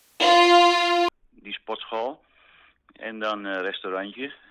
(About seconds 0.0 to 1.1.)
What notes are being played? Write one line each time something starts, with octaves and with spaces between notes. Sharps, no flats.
F4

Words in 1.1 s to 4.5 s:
die sportschool. En dan een restaurantje.